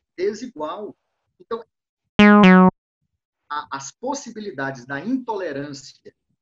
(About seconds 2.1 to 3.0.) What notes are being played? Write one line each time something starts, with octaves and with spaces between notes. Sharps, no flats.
G#3
F#3